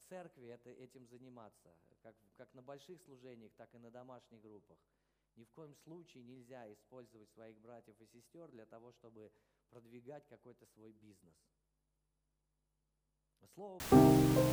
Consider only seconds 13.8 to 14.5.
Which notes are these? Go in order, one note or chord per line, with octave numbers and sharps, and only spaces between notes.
C2 C3 D#3 G4
C5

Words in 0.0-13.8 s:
церкви это, этим заниматься, как, как на больших служениях, так и на домашних группах. Ни в коем случае нельзя использовать своих братьев и сестер для того, чтобы продвигать какой-то свой бизнес. Слово